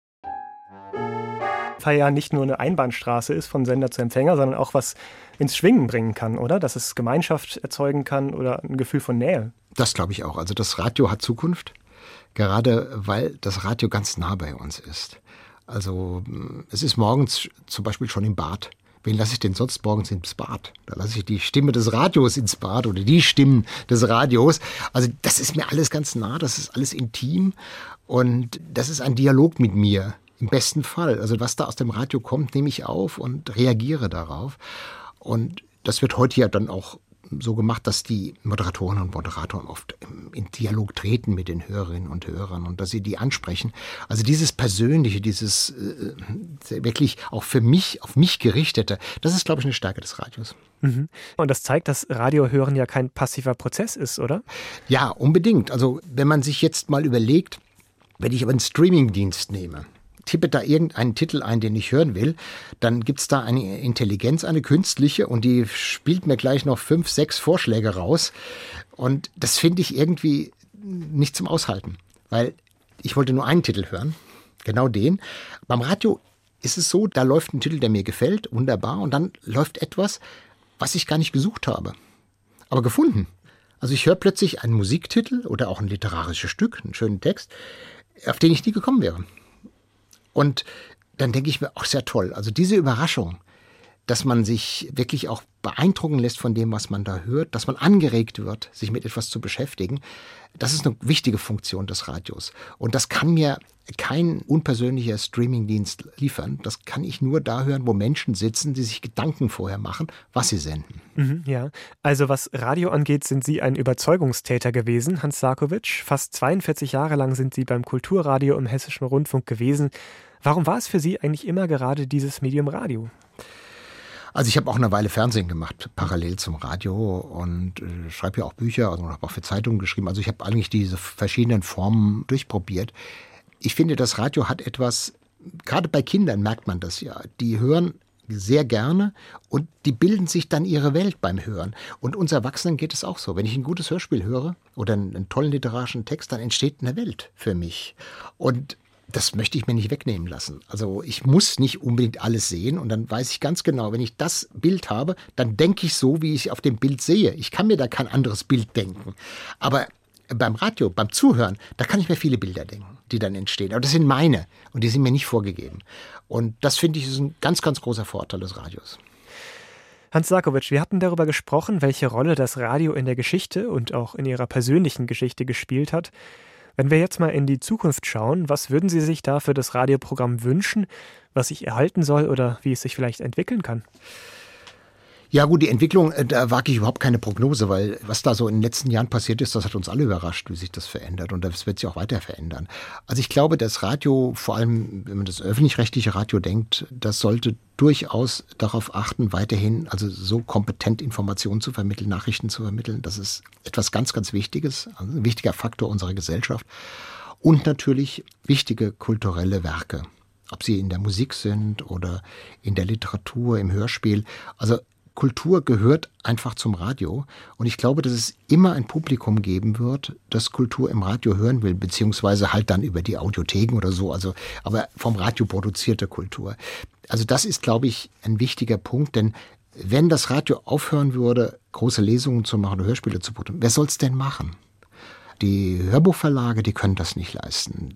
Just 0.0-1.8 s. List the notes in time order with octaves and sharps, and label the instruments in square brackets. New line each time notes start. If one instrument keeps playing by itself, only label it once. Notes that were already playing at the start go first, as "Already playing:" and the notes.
[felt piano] G5 G#5
[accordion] G2
[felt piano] A#2 G#4 [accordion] A4
[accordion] A#3 F#4 G#4 [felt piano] D5 G5 D6